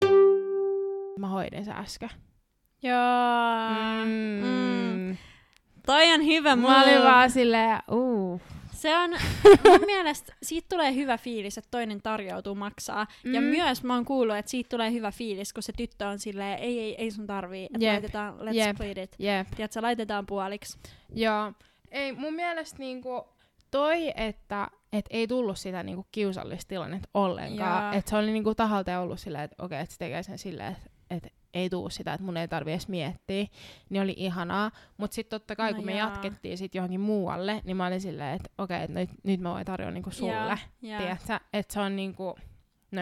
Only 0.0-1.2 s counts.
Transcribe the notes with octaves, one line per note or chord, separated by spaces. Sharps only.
G4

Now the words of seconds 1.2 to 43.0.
mä hoidin se äsken. Joo. Mm. Mm. Toi on hyvä Mä olin move. vaan silleen, uu. Se on, mun mielestä siitä tulee hyvä fiilis, että toinen tarjoutuu maksaa. Mm. Ja myös mä oon kuullut, että siitä tulee hyvä fiilis, kun se tyttö on silleen, ei, ei, ei sun tarvii, että Jep. laitetaan, let's Jep. split it. Jep. Tiedätkö, laitetaan puoliksi. Joo. Ei, mun mielestä niinku toi, että et ei tullut sitä niinku kiusallista tilannetta ollenkaan. Että se oli niinku tahalta ollut silleen, että okei, että se tekee sen silleen, että et ei tuu sitä, että mun ei tarvi edes miettiä. Niin oli ihanaa. Mutta sitten totta kai, No kun me jaa. jatkettiin sit johonkin muualle, niin mä olin silleen, että okei, että nyt, nyt mä voin tarjoa niinku sulle. Tiedätkö? Että se on niinku... No